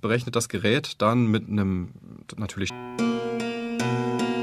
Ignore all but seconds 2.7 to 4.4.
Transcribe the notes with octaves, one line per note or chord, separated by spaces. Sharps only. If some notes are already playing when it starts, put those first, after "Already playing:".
Already playing: B2
A#3
A#3
B2
A#3